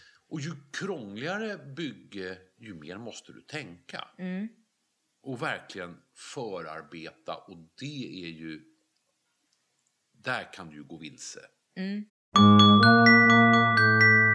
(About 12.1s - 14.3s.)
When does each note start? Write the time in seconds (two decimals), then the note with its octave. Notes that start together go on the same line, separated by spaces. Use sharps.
12.35 G#2 G#3 D6
12.59 D6
12.82 A#2 A#3 F#6
13.06 B6
13.29 A#2 A#3 D6
13.53 D6
13.77 A2 A3 G6
14.01 B6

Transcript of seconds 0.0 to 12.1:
och ju krångligare bygge, ju mer måste du tänka. Och verkligen förarbeta. Och det är ju... Där kan du ju gå vilse. Mm.